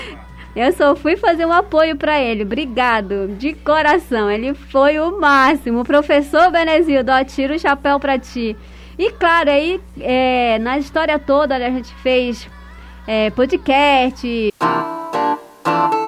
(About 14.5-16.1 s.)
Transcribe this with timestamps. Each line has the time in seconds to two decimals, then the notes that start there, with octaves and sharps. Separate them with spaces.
14.61 E2 C3 F3 A#3 D4 E4
15.13 A#2 G3 A#3 D4
15.65 F2 E3 A3 D4 F4
15.92 A4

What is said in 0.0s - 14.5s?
Eu só fui fazer um apoio para ele. Obrigado, de coração. Ele foi o máximo. Professor Benezildo, ó, tira o chapéu para ti. E claro, aí é, na história toda a gente fez é, podcast,